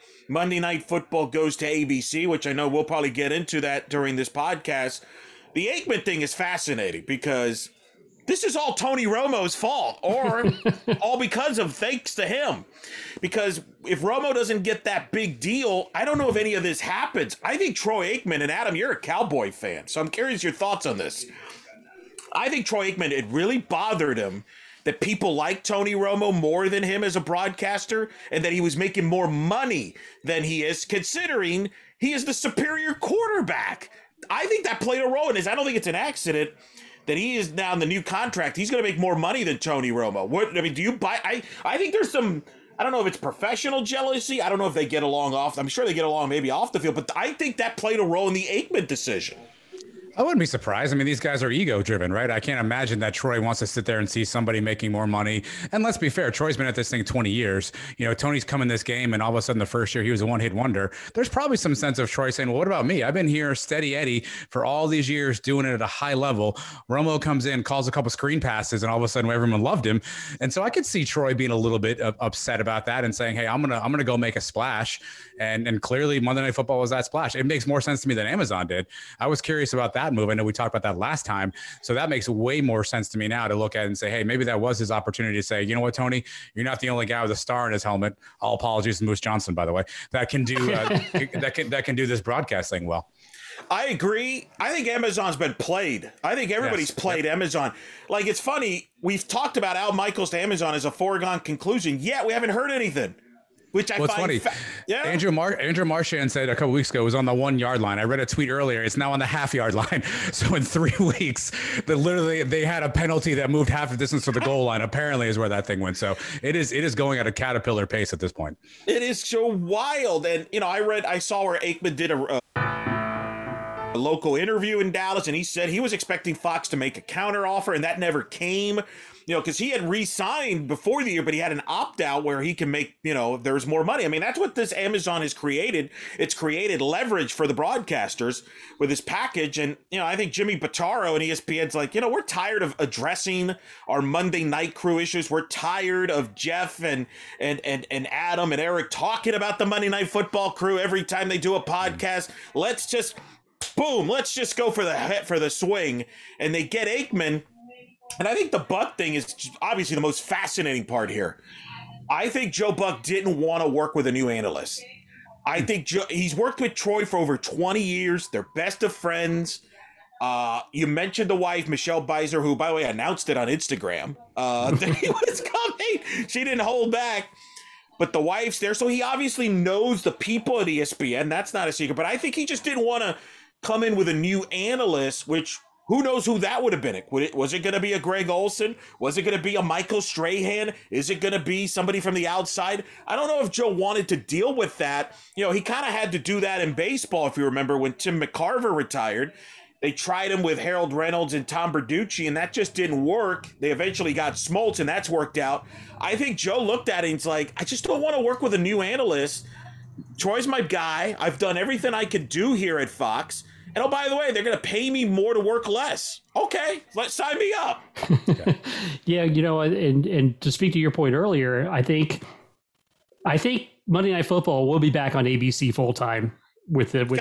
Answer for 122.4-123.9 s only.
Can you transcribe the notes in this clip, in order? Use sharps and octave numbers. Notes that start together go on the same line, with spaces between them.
A1 B4
A2
A1
A2
A4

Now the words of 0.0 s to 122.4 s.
Monday Night Football goes to ABC, which I know we'll probably get into that during this podcast. The Aikman thing is fascinating because this is all Tony Romo's fault, or all because of thanks to him. Because if Romo doesn't get that big deal, I don't know if any of this happens. I think Troy Aikman and Adam, you're a Cowboy fan, so I'm curious your thoughts on this. I think Troy Aikman, it really bothered him that people like Tony Romo more than him as a broadcaster and that he was making more money than he is, considering he is the superior quarterback. I think that played a role in this. I don't think it's an accident that he is now in the new contract. He's going to make more money than Tony Romo. What I mean, do you buy? I I think there's some. I don't know if it's professional jealousy. I don't know if they get along off. I'm sure they get along maybe off the field, but I think that played a role in the Aikman decision. I wouldn't be surprised. I mean, these guys are ego driven, right? I can't imagine that Troy wants to sit there and see somebody making more money. And let's be fair, Troy's been at this thing 20 years. You know, Tony's come in this game and all of a sudden the first year he was a one hit wonder. There's probably some sense of Troy saying, well, what about me? I've been here steady Eddie for all these years doing it at a high level. Romo comes in, calls a couple screen passes, and all of a sudden everyone loved him. And so I could see Troy being a little bit upset about that and saying, hey, I'm going to, I'm going to go make a splash. And, and clearly Monday Night Football was that splash. It makes more sense to me than Amazon did. I was curious about that move. I know we talked about that last time. So that makes way more sense to me now to look at and say, hey, maybe that was his opportunity to say, you know what, Tony, you're not the only guy with a star in his helmet. All apologies to Moose Johnson, by the way, that can do uh, that can that can do this broadcast thing well. I agree. I think Amazon's been played. I think everybody's yes. played yep. Amazon. Like it's funny, we've talked about Al Michaels to Amazon as a foregone conclusion, yet we haven't heard anything which I What's funny, fa- yeah. Andrew Mar- Andrew Marchand said a couple weeks ago it was on the one yard line. I read a tweet earlier; it's now on the half yard line. So in three weeks, the literally they had a penalty that moved half the distance to the goal line. Apparently, is where that thing went. So it is it is going at a caterpillar pace at this point. It is so wild, and you know, I read I saw where Aikman did a,